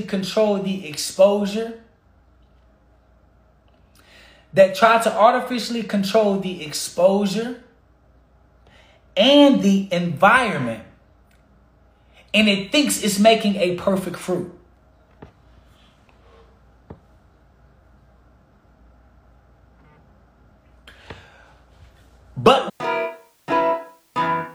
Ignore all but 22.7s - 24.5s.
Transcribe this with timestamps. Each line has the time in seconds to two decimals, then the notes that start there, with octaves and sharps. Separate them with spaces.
22.80 F#3 B3 E4 A#4
23.48 F#3 C#4 E4 B4
24.16 F#2 E3 B3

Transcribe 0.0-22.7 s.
control the exposure that try to artificially control the exposure and the environment, and it thinks it's making a perfect fruit. But